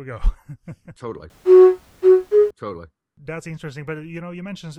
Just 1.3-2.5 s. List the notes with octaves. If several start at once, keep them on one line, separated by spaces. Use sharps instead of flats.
F#4
F#4
G#4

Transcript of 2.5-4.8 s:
totally. That's interesting, but you know, you mentioned